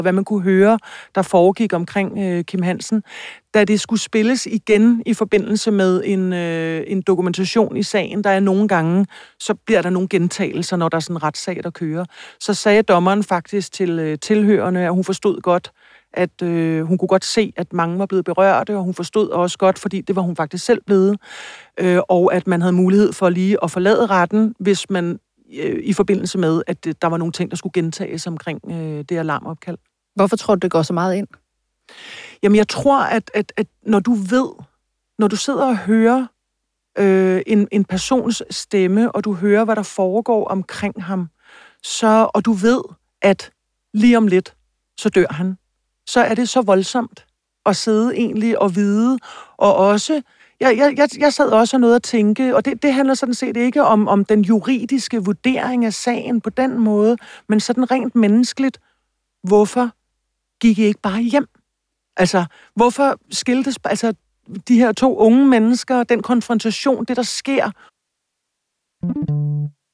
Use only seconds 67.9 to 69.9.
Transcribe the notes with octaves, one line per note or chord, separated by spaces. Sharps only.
F3
B3
D4
E3
D3